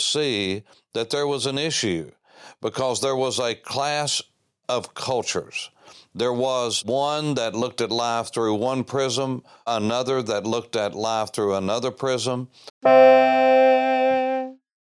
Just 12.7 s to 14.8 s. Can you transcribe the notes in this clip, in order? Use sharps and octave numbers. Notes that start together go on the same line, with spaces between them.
C4 C5 E5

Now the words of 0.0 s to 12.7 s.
see that there was an issue because there was a class of cultures. There was one that looked at life through one prism, another that looked at life through another prism,